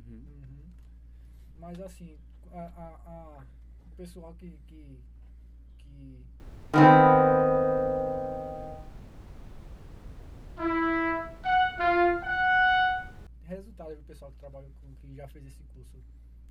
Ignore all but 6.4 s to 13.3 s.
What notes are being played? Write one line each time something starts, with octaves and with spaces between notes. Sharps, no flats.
D#3 B3 C4
E4
F#5
F4
F#5